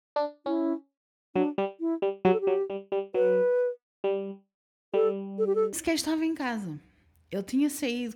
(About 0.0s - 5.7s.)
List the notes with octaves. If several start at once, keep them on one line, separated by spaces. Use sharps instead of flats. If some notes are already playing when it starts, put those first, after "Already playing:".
D4
C#4 E4
F#3 D4
G3
E4
G3
F#3 G4
A4
G4
F#3
G3
G3
F#3 B4
G3
G3 A4
A4
G4
A4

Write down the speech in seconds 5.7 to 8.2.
sequer estava em casa. Ele tinha saído